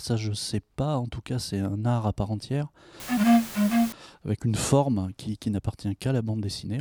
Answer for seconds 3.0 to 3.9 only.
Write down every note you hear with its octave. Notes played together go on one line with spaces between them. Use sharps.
B3
G#3
A#3
G#3
A#3